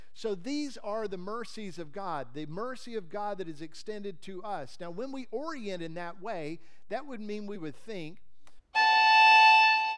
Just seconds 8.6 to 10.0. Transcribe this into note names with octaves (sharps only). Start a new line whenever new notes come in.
F#5 A5